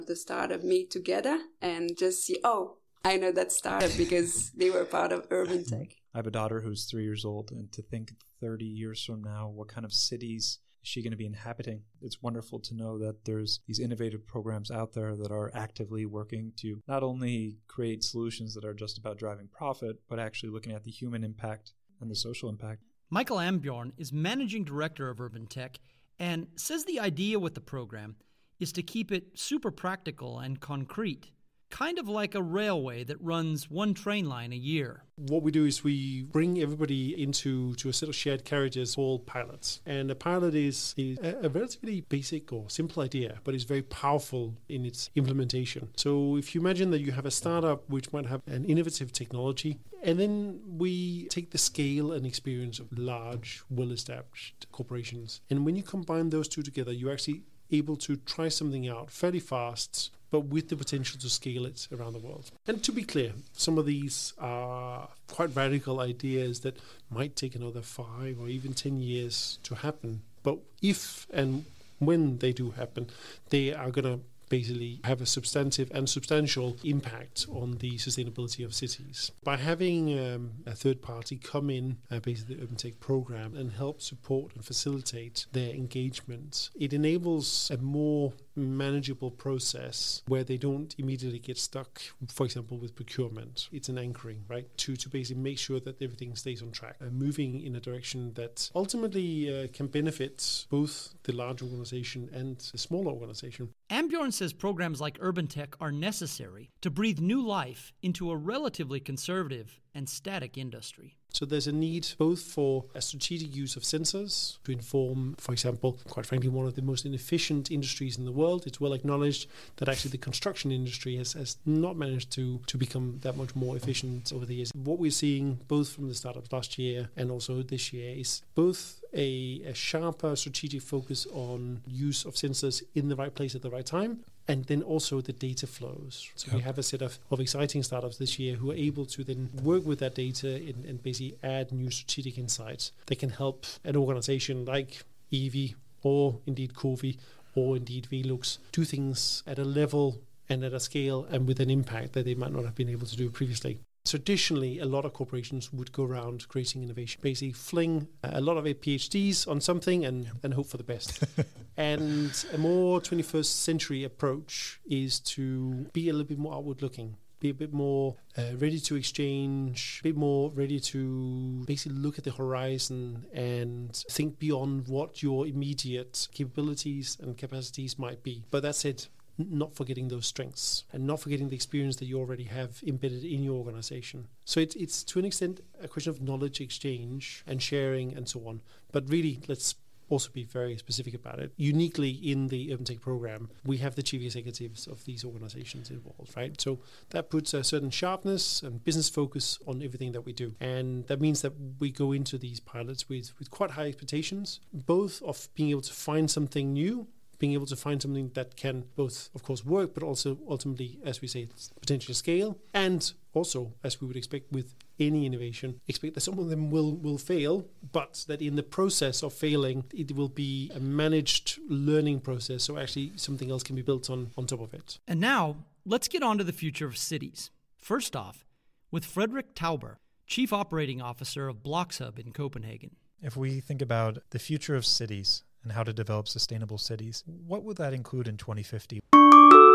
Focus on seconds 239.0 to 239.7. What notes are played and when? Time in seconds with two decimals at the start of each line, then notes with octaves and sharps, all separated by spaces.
239.13 D4 C#6
239.32 D6
239.51 F#4 A4 E6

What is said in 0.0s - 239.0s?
of the startup meet together and just see, oh, I know that startup because they were part of Urban Tech. I have a daughter who's three years old, and to think 30 years from now, what kind of cities is she going to be inhabiting? It's wonderful to know that there's these innovative programs out there that are actively working to not only create solutions that are just about driving profit, but actually looking at the human impact and the social impact. Michael Ambjorn is managing director of Urban Tech and says the idea with the program is to keep it super practical and concrete kind of like a railway that runs one train line a year. What we do is we bring everybody into to a set of shared carriages called pilots. And a pilot is, is a, relatively basic or simple idea, but it's very powerful in its implementation. So if you imagine that you have a startup which might have an innovative technology, and then we take the scale and experience of large, well established corporations. And when you combine those two together, you actually able to try something out fairly fast, but with the potential to scale it around the world. And to be clear, some of these are quite radical ideas that might take another five or even 10 years to happen. But if and when they do happen, they are going to basically have a substantive and substantial impact on the sustainability of cities. By having um, a third party come in, uh, basically the Urban Tech program, and help support and facilitate their engagement, it enables a more manageable process where they don't immediately get stuck, for example, with procurement. It's an anchoring, right? To, to basically make sure that everything stays on track and moving in a direction that ultimately uh, can benefit both the large organization and the smaller organization. Ambjorn says programs like Urban Tech are necessary to breathe new life into a relatively conservative and static industry. So there's a need both for a strategic use of sensors to inform, for example, quite frankly, one of the most inefficient industries in the world. It's well acknowledged that actually the construction industry has, has not managed to, to become that much more efficient over the years. What we're seeing both from the startups last year and also this year is both a, a sharper strategic focus on use of sensors in the right place at the right time, and then also the data flows. So yep. we have a set of, of exciting startups this year who are able to then work with that data and, and basically add new strategic insights that can help an organization like EWII or indeed COWI or indeed Velux do things at a level and at a scale and with an impact that they might not have been able to do previously. Traditionally, a lot of corporations would go around creating innovation, basically fling a lot of PhDs on something and, and hope for the best. and a more 21st century approach is to be a little bit more outward looking be a bit more uh, ready to exchange, a bit more ready to basically look at the horizon and think beyond what your immediate capabilities and capacities might be. But that's said, not forgetting those strengths and not forgetting the experience that you already have embedded in your organization. So it's, it's to an extent a question of knowledge exchange and sharing and so on. But really, let's also be very specific about it. Uniquely in the Urban Tech program, we have the chief executives of these organizations involved, right? So that puts a certain sharpness and business focus on everything that we do. And that means that we go into these pilots with, with quite high expectations, both of being able to find something new being able to find something that can both, of course, work, but also ultimately, as we say, potentially scale. And also, as we would expect with any innovation, expect that some of them will, will fail, but that in the process of failing, it will be a managed learning process. So actually, something else can be built on, on top of it. And now, let's get on to the future of cities. First off, with Frederick Tauber, Chief Operating Officer of BloxHub in Copenhagen. If we think about the future of cities, and how to develop sustainable cities. What would that include in 2050?